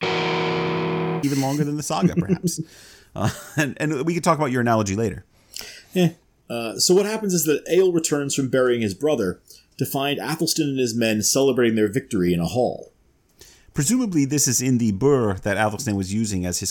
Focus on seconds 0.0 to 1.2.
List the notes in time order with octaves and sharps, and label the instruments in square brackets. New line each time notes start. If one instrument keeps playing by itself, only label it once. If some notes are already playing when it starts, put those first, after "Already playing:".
[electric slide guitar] E3 F#4 A#4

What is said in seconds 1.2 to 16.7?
even longer than the saga, perhaps. uh, and, and we can talk about your analogy later. Eh. Uh, so what happens is that Egil returns from burying his brother to find Athelstan and his men celebrating their victory in a hall. Presumably, this is in the Bur that Athelstan was using as his